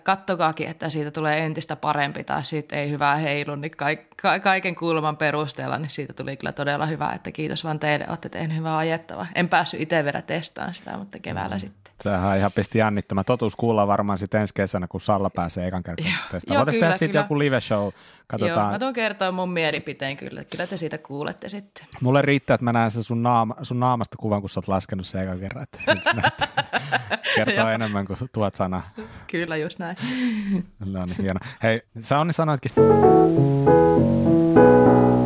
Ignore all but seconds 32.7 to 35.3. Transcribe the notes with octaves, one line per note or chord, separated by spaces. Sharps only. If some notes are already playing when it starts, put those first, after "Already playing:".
F#1 A4
G#4
E3 F#4 A4
C#3
E2 G#4 B4
F#1
E3
B1 G#4 B4
B1